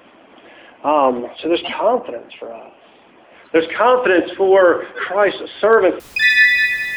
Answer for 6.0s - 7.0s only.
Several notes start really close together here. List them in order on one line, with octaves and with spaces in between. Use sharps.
D#7 A6 B6